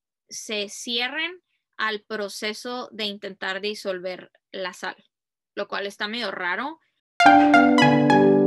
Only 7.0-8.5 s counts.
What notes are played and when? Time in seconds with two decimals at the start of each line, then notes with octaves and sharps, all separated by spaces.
7.20 F5
7.25 D4 G5
7.54 B3 F5
7.78 B5
7.82 D3 G#5
8.10 G3 G#5